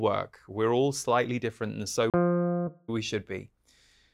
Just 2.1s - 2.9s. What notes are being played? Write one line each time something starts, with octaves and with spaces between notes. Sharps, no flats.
F3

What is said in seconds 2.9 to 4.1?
we should be.